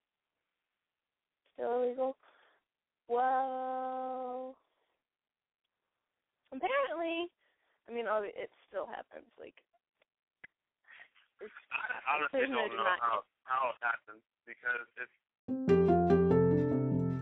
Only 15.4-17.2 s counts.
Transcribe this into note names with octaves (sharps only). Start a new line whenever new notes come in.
C4
F2 G4
F2 F4
F2 G4
C3 A4
D4
C3
F2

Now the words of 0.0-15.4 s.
Still illegal. Well, apparently, I mean, it still happens. Like, it's, I honestly don't know denying how how it happens because if